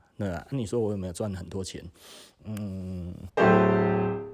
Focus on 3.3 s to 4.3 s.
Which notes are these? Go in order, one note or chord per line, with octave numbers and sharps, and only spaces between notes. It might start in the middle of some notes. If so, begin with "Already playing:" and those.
D1 F#3 A3 E4 G4 C5